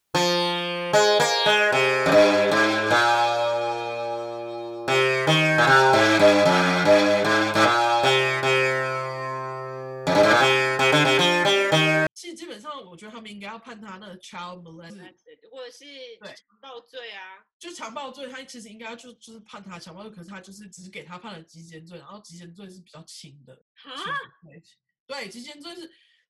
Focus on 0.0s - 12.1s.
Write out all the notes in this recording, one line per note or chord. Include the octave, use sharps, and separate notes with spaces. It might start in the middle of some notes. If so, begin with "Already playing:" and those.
F3
G#3
A#3
G#3
C3
F2
G2
G#2
A#2
C3
D#3
A#2
C3
G#2
G2
F2
G2
G#2
G#2
A#2
C3
C3
F2
G2
G#2
A#2
C3
C3
D3
C3
F3
G3
D#3